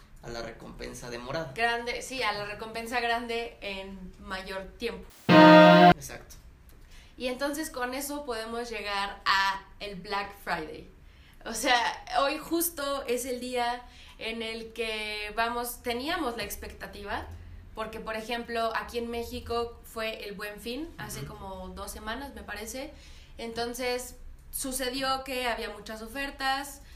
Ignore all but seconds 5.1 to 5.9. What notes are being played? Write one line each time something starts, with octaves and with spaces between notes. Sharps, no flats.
F3 D#4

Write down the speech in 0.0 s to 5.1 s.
a la recompensa demorada. Grande, sí, a la recompensa grande en mayor tiempo.